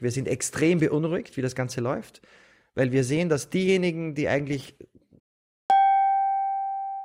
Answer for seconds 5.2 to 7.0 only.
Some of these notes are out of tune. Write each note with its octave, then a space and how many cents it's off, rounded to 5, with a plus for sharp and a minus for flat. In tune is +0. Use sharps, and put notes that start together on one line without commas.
G5 -5